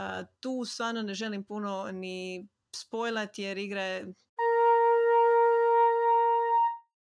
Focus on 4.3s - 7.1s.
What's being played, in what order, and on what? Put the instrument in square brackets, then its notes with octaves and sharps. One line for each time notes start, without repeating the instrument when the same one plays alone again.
[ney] A#4 [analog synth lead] A#5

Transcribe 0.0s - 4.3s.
Tu stvarno ne želim puno ni spojlati jer igra je